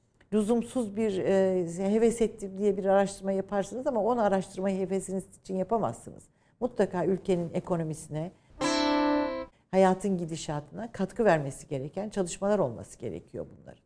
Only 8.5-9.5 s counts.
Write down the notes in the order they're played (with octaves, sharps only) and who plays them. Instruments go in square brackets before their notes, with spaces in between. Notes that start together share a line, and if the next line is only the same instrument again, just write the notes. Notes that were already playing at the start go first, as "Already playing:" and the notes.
[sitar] C4 E4 [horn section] D4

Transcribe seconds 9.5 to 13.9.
hayatın gidişatına katkı vermesi gereken çalışmalar olması gerekiyor bunlar.